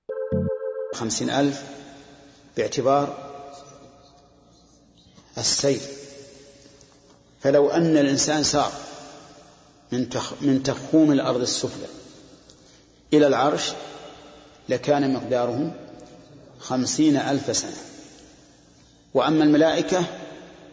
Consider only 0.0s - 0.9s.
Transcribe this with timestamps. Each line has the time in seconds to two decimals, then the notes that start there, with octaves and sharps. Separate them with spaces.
0.09 A4 C5
0.32 F#2 D3 F#3 A3